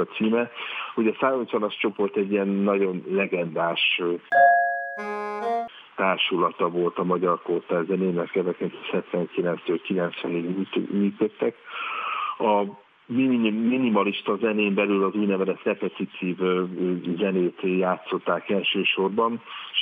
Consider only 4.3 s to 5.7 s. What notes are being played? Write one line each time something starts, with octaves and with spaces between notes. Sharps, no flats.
C#5 F5 G#6
G#3
A#3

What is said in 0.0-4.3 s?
a címe. Ugye a 180-as csoport egy ilyen nagyon legendás